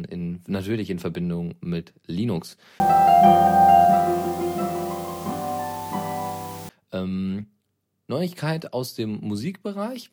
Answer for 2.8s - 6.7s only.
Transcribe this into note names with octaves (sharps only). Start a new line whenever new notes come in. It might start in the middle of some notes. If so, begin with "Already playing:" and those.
Already playing: F2 E3 G3 G5
E5
F5
F2 E3 G3 G5
G5
F5
F2 E3 G3 E5
F4
F4
F4
F2 E3 G3 E5
B5
C6
C6
G2 E3 B3 D4 C6
A5
G2 E3 B3 D4 B5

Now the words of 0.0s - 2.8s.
in natürlich in Verbindung mit Linux.